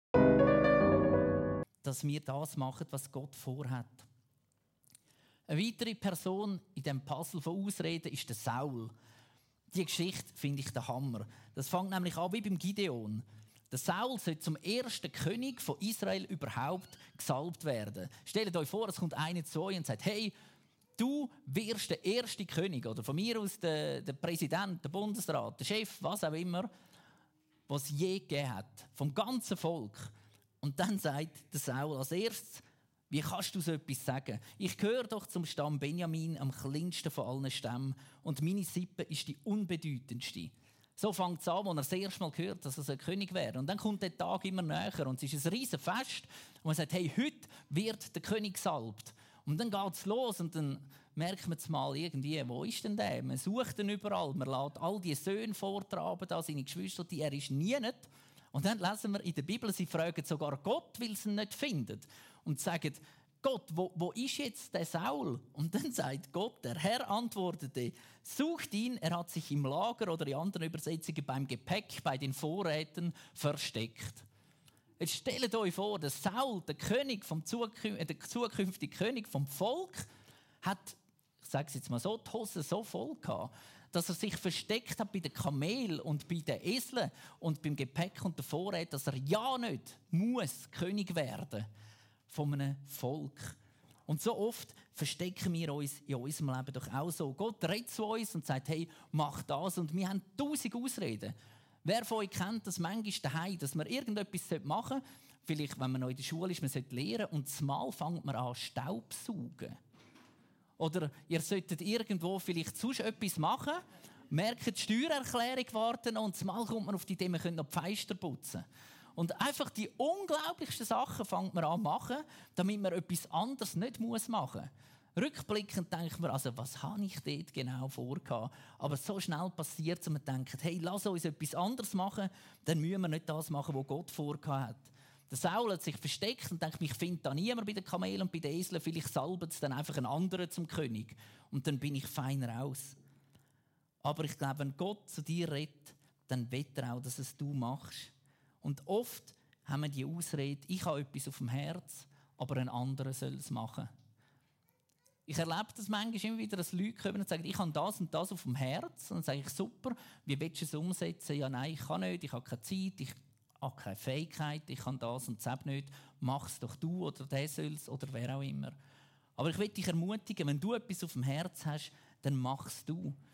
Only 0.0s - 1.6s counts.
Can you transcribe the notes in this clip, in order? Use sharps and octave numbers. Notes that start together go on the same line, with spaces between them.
C2 C3 D#3 G#3 B4
C#5
D5
D5
G1 F#2 D#3 G3 D5
C#5
C#5
B4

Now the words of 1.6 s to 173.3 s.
dass wir das machen, was Gott vorhat. Eine weitere Person in dem Puzzle von Ausreden ist der Saul. Die Geschichte finde ich der Hammer. Das fängt nämlich an wie beim Gideon. Der Saul soll zum ersten König von Israel überhaupt gesalbt werden. Stellt euch vor, es kommt einer zu euch und sagt: Hey, du wirst der erste König oder von mir aus der, der Präsident, der Bundesrat, der Chef, was auch immer, was es je gegeben hat, vom ganzen Volk. Und dann sagt der Saul als erstes: Wie kannst du so etwas sagen? Ich gehöre doch zum Stamm Benjamin, am kleinsten von allen Stämmen, und meine Sippe ist die unbedeutendste. So fängt es an, als er das erste Mal gehört, dass er ein König wäre. Und dann kommt der Tag immer näher und es ist ein riesiges Fest. Und man sagt, hey, heute wird der König gesalbt. Und dann geht es los und dann merkt man mal irgendwie, wo ist denn der? Man sucht ihn überall, man lässt all die Söhne vortraben, da seine Geschwister, die er ist nie nicht. Und dann lesen wir in der Bibel, sie fragen sogar Gott, weil sie ihn nicht finden. Und sagen, Gott, wo, wo ist jetzt der Saul? Und dann sagt Gott, der Herr antwortete, sucht ihn, er hat sich im Lager oder in anderen Übersetzungen beim Gepäck, bei den Vorräten versteckt. Jetzt stellt euch vor, der Saul, der König vom Zukün äh, der zukünftige König vom Volk, hat, ich sage es jetzt mal so, die Hose so voll gehabt, dass er sich versteckt hat bei den Kamel und bei den Eseln und beim Gepäck und den Vorräten, dass er ja nicht muss König werden von einem Volk. Und so oft verstecken wir uns in unserem Leben doch auch so. Gott redet zu uns und sagt, hey, mach das. Und wir haben tausend Ausreden. Wer von euch kennt das manchmal daheim, dass man irgendetwas machen sollte? Vielleicht, wenn man noch in der Schule ist, man sollte lernen und zumal fängt man an, Staubsaugen. Oder ihr solltet irgendwo vielleicht sonst etwas machen, merkt die Steuererklärung warten und zumal kommt man auf die Idee, man könnte noch die Fenster putzen. Und einfach die unglaublichsten Sachen fängt man an machen, damit man etwas anderes nicht machen muss. Rückblickend denkt man, also, was habe ich dort genau vorgehabt? Aber so schnell passiert es, und man denkt, hey, lass uns etwas anderes machen, dann müssen wir nicht das machen, was Gott vorgehabt hat. Der Saul hat sich versteckt und denkt, ich finde da niemand bei den Kamelen und bei den Eseln, vielleicht salbt es dann einfach einen anderen zum König. Und dann bin ich feiner aus. Aber ich glaube, wenn Gott zu dir redet, dann wird er auch, dass es du machst. Und oft haben wir die Ausrede, ich habe etwas auf dem Herz, aber ein anderer soll es machen. Ich erlebe das manchmal immer wieder, dass Leute kommen und sagen, ich habe das und das auf dem Herz. Und dann sage ich, super, wie willst du es umsetzen? Ja, nein, ich kann nicht, ich habe keine Zeit, ich habe keine Fähigkeit, ich kann das und das nicht. Mach es doch du oder der soll es oder wer auch immer. Aber ich will dich ermutigen, wenn du etwas auf dem Herz hast, dann machst du.